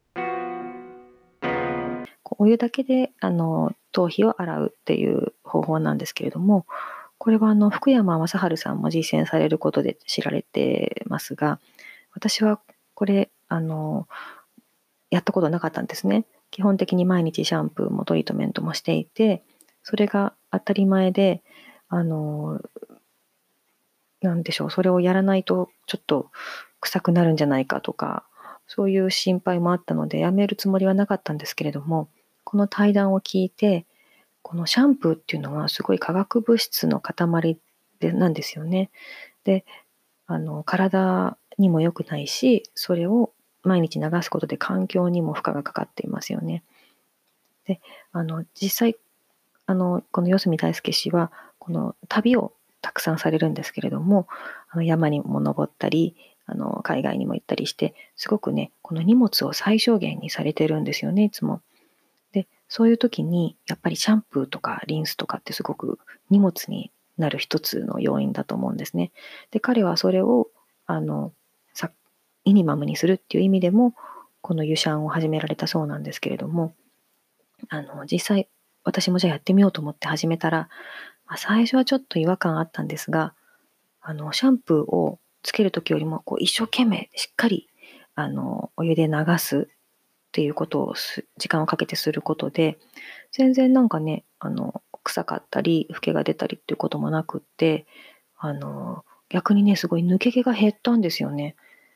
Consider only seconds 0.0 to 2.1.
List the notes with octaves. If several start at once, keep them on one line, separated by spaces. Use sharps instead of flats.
F3 B3 F#4
D#2 C#3 F3 B3 D#4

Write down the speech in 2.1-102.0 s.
お湯だけであの頭皮を洗うっていう方法なんですけれどもこれはあの福山雅治さんも実践されることで知られてますが私はこれあのやったことなかったんですね。基本的に毎日シャンプーもトリートメントもしていてそれが当たり前であのなんでしょうそれをやらないとちょっと臭くなるんじゃないかとかそういう心配もあったのでやめるつもりはなかったんですけれどもこの対談を聞いてこのシャンプーっていうのはすごい化学物質の塊でなんですよね。であの体にも良くないしそれを毎日流すことで環境にも負荷がかかっていますよね。であの実際あのこの四隅大輔氏はこの旅をたくさんされるんですけれどもあの山にも登ったりあの海外にも行ったりしてすごくねこの荷物を最小限にされてるんですよねいつも。でそういう時にやっぱりシャンプーとかリンスとかってすごく荷物になる一つの要因だと思うんですね。で彼はそれをあのさミニマムにするっていう意味でもこの湯シャンを始められたそうなんですけれどもあの実際私もじゃあやってみようと思って始めたら、まあ、最初はちょっと違和感あったんですがあのシャンプーをつける時よりもこう一生懸命しっかりあのお湯で流すっていうことを時間をかけてすることで全然なんかねあの臭かったり老けが出たりっていうこともなくってあの逆にねすごい抜け毛が減ったんですよね。